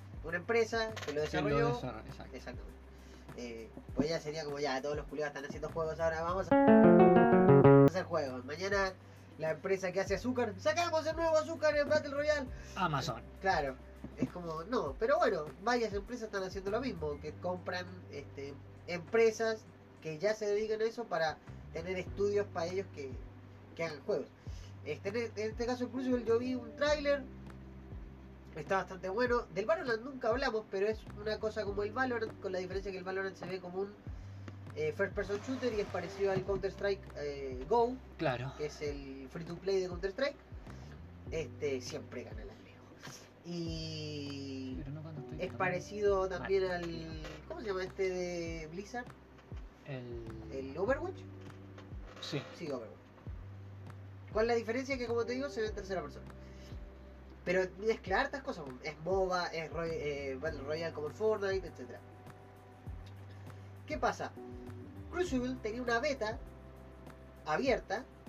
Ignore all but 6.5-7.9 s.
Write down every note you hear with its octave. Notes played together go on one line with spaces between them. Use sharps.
C#4
A3
F3
F#4
A#3
F#3
C#3
C#3